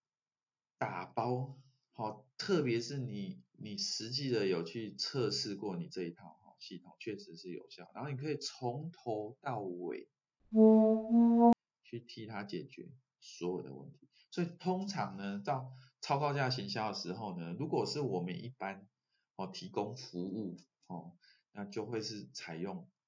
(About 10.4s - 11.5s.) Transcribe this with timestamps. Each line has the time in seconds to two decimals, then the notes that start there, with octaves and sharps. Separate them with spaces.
10.53 A3
11.09 A#3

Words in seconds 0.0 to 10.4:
打包？好，特别是你，你实际的有去测试过你这一套哈系统，确实是有效。然后你可以从头到尾